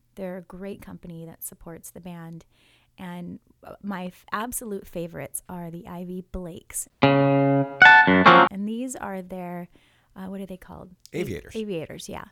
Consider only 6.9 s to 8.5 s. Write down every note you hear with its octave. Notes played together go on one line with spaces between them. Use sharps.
C#3
F#5 A5
F#2
F3 F#3 A#3 C4 C#4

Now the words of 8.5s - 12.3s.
And these are their, uh, what are they called? Aviators. Aviators, yeah.